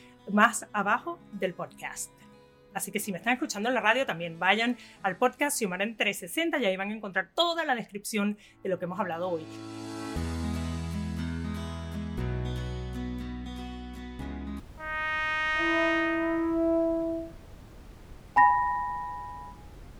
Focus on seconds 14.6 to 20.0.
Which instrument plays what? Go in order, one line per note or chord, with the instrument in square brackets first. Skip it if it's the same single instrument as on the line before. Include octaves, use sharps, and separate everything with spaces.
[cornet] D#4
[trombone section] E4
[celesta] G#5 B5 A#6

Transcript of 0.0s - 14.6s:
más abajo del podcast. Así que si me están escuchando en la radio, también vayan al podcast Xiomara en 360 y ahí van a encontrar toda la descripción de lo que hemos hablado hoy.